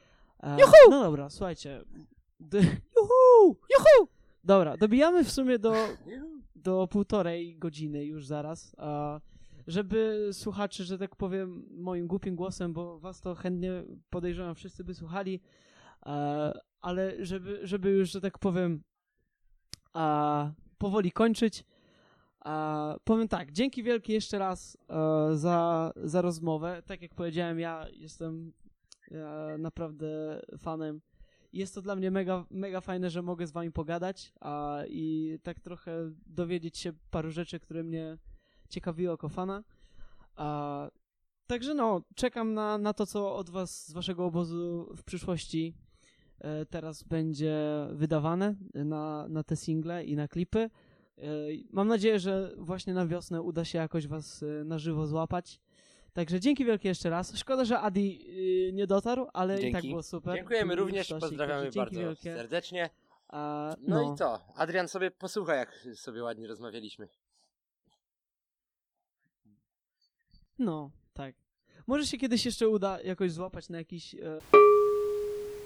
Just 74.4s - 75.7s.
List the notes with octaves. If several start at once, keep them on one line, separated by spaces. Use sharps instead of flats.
G#4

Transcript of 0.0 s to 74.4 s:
E, No dobra, słuchajcie. D- Juhu! Juhu! Dobra, dobijamy w sumie do, do półtorej godziny już zaraz. A żeby słuchacze, że tak powiem, moim głupim głosem, bo was to chętnie podejrzewam, wszyscy by słuchali, e, ale żeby, żeby już, że tak powiem, a, powoli kończyć. A, powiem tak, dzięki wielkie jeszcze raz e, za, za rozmowę. Tak jak powiedziałem, ja jestem e, naprawdę fanem jest to dla mnie mega, mega fajne, że mogę z wami pogadać a, i tak trochę dowiedzieć się paru rzeczy, które mnie ciekawiły jako fana. A, także no, czekam na, na to, co od was z waszego obozu w przyszłości e, teraz będzie wydawane na, na te single i na klipy. E, mam nadzieję, że właśnie na wiosnę uda się jakoś was e, na żywo złapać. Także dzięki wielkie jeszcze raz. Szkoda, że Adi y, nie dotarł, ale i tak Dzięki. było super. Dziękujemy Był również, sztosik, pozdrawiamy także dzięki bardzo wielkie. serdecznie. A, No, no, i co? Adrian sobie posłucha, jak sobie ładnie rozmawialiśmy. No, tak. Może się kiedyś jeszcze uda jakoś złapać na jakiś, e,